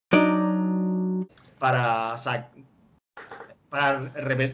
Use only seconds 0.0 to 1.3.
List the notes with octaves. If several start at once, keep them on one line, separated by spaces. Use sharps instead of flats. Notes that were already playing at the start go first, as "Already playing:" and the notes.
F#3 D4 D#4 D5